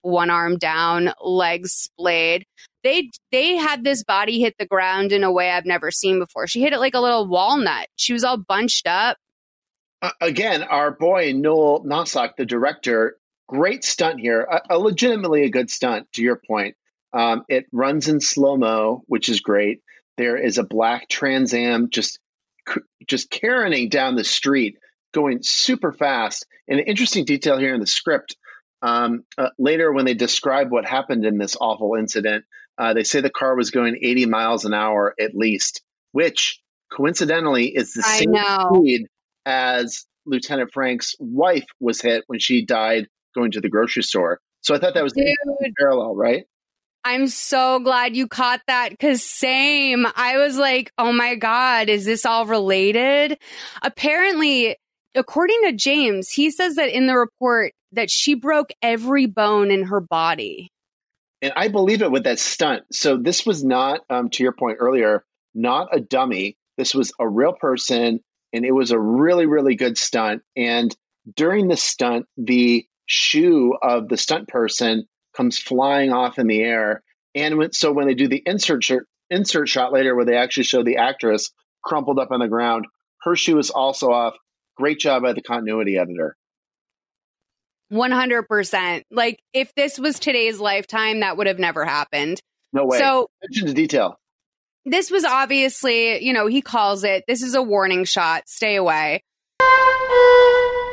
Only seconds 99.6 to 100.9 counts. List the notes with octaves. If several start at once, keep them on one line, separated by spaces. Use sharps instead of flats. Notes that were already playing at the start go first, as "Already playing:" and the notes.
Already playing: C5
B4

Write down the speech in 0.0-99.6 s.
one arm down, legs splayed. They, they had this body hit the ground in a way I've never seen before. She hit it like a little walnut. She was all bunched up. Uh, again, our boy Noel Nosseck, the director, great stunt here. A, a legitimately a good stunt, to your point. Um, it runs in slow mo, which is great. There is a black Trans Am just just caroning down the street, going super fast. And an interesting detail here in the script. Um, uh, later, when they describe what happened in this awful incident, uh, they say the car was going 80 miles an hour at least, which coincidentally is the I same know. speed as Lieutenant Frank's wife was hit when she died going to the grocery store. So I thought that was Dude. parallel, right? I'm so glad you caught that because same. I was like, oh my God, is this all related? Apparently, according to James, he says that in the report that she broke every bone in her body. and I believe it with that stunt. So this was not, um, to your point earlier, not a dummy. This was a real person, and it was a really, really good stunt. And during the stunt, the shoe of the stunt person comes flying off in the air. And when, so when they do the insert insert shot later, where they actually show the actress crumpled up on the ground, her shoe is also off. Great job by the continuity editor. 100%. Like, if this was today's lifetime, that would have never happened. No way. So- attention to detail. this was obviously, you know, he calls it, this is a warning shot, stay away.